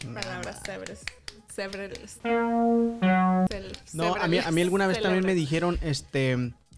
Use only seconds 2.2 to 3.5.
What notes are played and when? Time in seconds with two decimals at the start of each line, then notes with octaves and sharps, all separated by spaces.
2.24 A#3
3.02 F#3